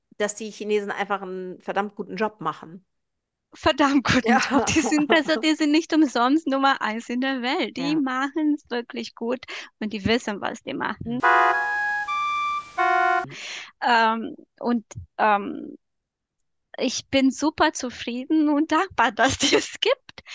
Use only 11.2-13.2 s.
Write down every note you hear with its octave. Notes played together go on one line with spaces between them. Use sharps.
F4 F#4 G#4 B4
G#5
D6
F4 F#4 F#5